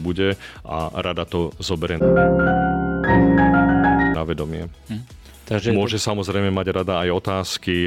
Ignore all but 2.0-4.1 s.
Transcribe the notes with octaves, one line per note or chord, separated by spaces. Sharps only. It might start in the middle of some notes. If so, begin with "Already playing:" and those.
Already playing: C#2 C3 F3 C4 F6
F5 F6
F6
F#5 F#6
G#6
C2 A#2 F3 A#3 C#4 A#5 A#6
G#5 G#6
F5 F6
F#5 F#6
G#5 G#6
A#6